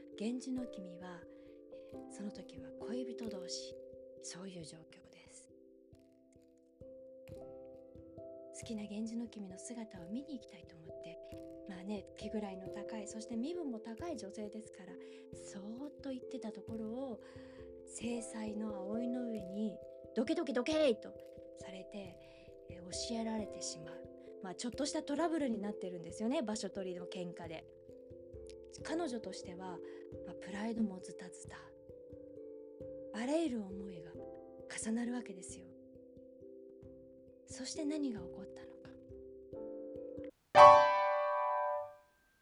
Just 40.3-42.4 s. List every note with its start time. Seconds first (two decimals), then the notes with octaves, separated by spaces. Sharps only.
40.55 D5 F#5 G5 A5 B5 C#6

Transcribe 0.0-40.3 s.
源氏の君は、えー、その時は恋人同士。そういう状況です。好きな源氏の君の姿を見に行きたいと思ってまあね気ぐらいの高いそして身分も高い女性ですからそーっと言ってたところを正妻の葵の上にドケドケドケーとされて、え教えられてしまう、まあ、ちょっとしたトラブルになってるんですよね場所取りの喧嘩で。彼女としては、まあ、プライドもズタズタ。あらゆる思いが重なるわけですよ。そして何が起こったの？